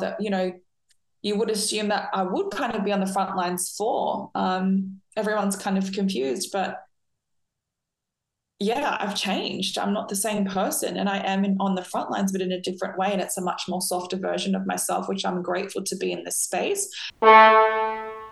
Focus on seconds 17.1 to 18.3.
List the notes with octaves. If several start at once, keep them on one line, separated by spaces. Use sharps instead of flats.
A3